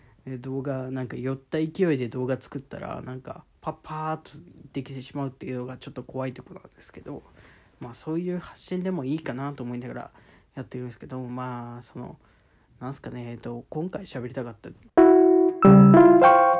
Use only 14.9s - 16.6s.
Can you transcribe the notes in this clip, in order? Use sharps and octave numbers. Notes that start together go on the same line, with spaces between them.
E4 F#4
C#3 G3 E6
E4 F4
C5 F5 G5 C#6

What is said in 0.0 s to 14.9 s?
で動画なんか酔った勢いで動画作ったらなんかパッパーっとできてしまうっていうのがちょっと怖いところなんですけどまあそういう発信でもいいかなと思いながらやってるんですけどまあそのなんすかね、えっと、今回喋りたかった